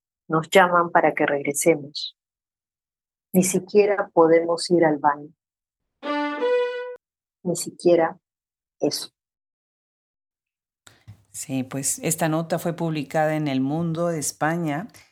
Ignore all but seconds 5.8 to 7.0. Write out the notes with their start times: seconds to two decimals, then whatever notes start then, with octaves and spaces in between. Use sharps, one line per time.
6.05 D4
6.42 B4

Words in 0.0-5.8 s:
nos llaman para que regresemos. Ni siquiera podemos ir al baño.